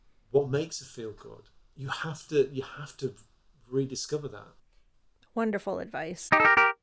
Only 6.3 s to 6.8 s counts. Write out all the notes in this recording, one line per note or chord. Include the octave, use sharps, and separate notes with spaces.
D#4 G4
A4
G4 A#4
G4 A#4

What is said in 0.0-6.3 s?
what makes her feel good? You have to you have to rediscover that. Wonderful advice.